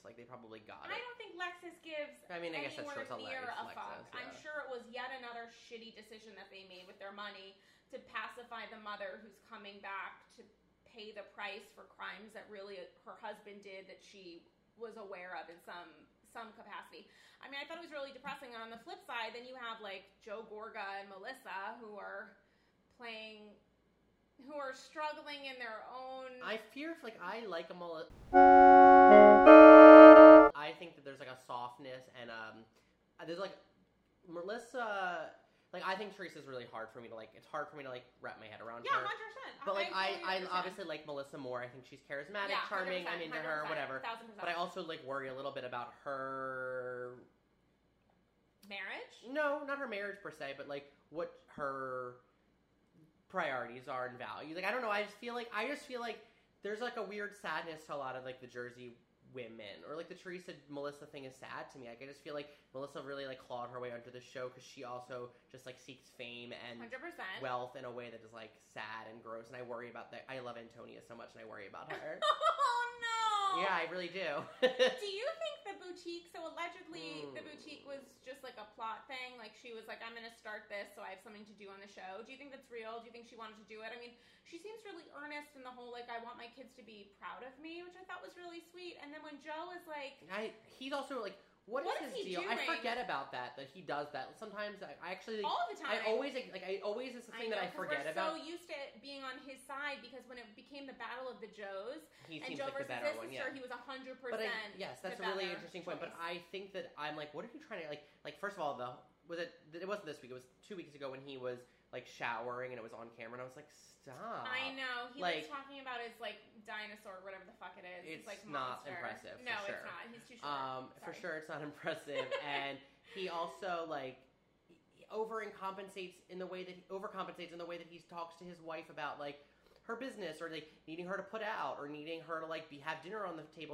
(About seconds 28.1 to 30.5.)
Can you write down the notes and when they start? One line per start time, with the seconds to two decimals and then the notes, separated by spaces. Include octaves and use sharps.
28.34 C#4 F#4 F#5
29.10 G#3
29.46 D#4 A4 D5 F5
30.15 D#4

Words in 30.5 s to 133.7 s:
I think that there's like a softness and um, there's like Melissa. Like I think Teresa's really hard for me to like. It's hard for me to like wrap my head around yeah, her. hundred percent. But like I, I obviously like Melissa more. I think she's charismatic, Yeah, charming. I'm into her, 100%, whatever. 1000%. But I also like worry a little bit about her. marriage. No, not her marriage per se, but like what her priorities are and values. Like I don't know. I just feel like I just feel like there's like a weird sadness to a lot of like the Jersey women or like the Teresa Melissa thing is sad to me. Like I just feel like Melissa really like clawed her way onto the show because she also just like seeks fame and Hundred percent. wealth in a way that is like sad and gross. And I worry about that. I love Antonia so much, and I worry about her. oh no. yeah, I really do. Do you think the boutique? So allegedly, the Hmm. boutique was just like a plot thing. Like she was like, "I'm to start this, so I have something to do on the show." Do you think that's real? Do you think she wanted to do it? I mean, she seems really earnest in the whole like, "I want my kids to be proud of me," which I thought was really sweet. And then when Joe is like, I he's also like what is What is his deal? I forget about that that he does that. Sometimes I, I actually All the time. I always like, I always is the thing I know, that I forget we're about. so used to being on his side because when it became the battle of the Joes He and Joe like versus his sister, yeah. he was hundred percent. yes, that's a really interesting point. But I think that I'm like, what are you trying to like? Like first of all, the was it? It wasn't this week. It was two weeks ago when he was like showering and it was on camera, and I was like, stop. I know. He Like- was talking about his like dinosaur, whatever the fuck it is. It's like not monster. impressive, for No, sure. it's not. He's too short. Um, for sure, it's not impressive, and he also like over compensates in the way that he overcompensates in the way that he talks to his wife about like her business or like needing her to put out or needing her to like be have dinner on the table.